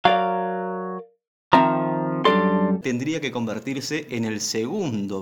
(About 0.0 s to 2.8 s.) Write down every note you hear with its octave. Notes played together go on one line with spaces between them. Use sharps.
F#3 A#4 D5 F5
D#3 F3 C4 E5 A#5
F#2 G3 D4 A4 D5 C6